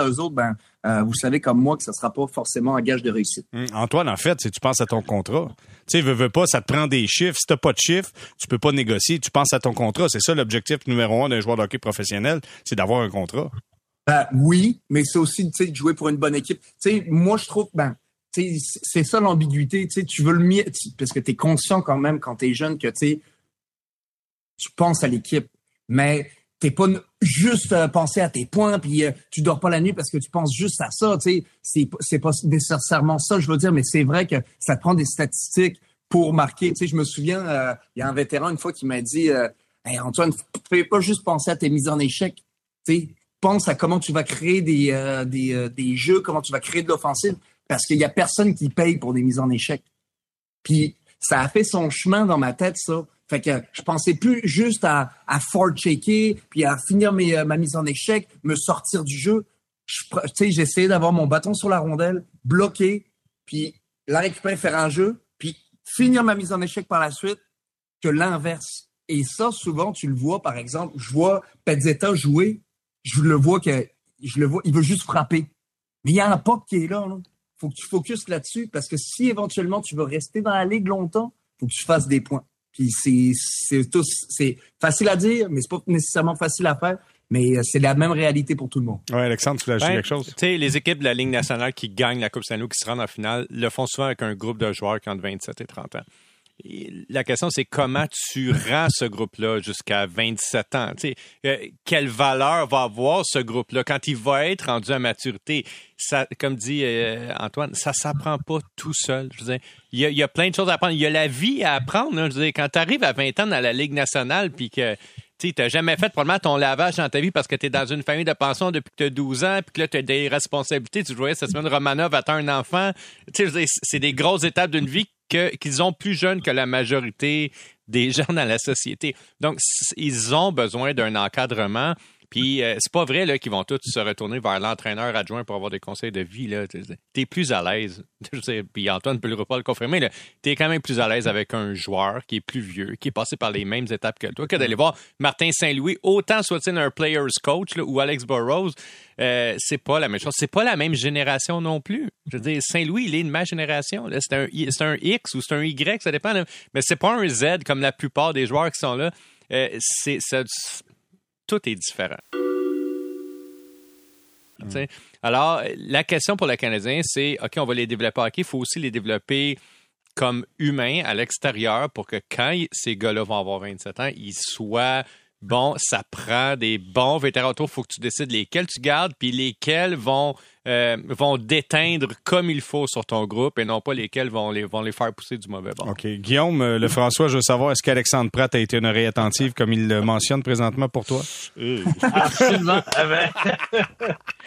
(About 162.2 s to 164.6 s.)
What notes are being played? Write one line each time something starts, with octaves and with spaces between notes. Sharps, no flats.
D4 F4 F#4 B4